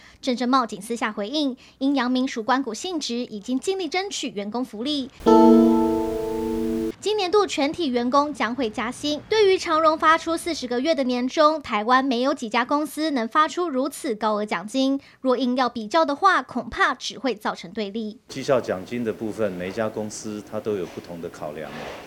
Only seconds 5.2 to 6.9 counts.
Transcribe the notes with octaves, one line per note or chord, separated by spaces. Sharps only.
A#3 E4 A4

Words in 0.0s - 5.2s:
郑正茂仅私下回应，因杨明属官股性质，已经尽力争取员工福利。